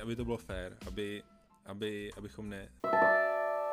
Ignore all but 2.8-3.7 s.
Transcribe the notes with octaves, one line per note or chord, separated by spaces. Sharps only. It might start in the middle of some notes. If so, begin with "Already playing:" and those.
E5
A5
D5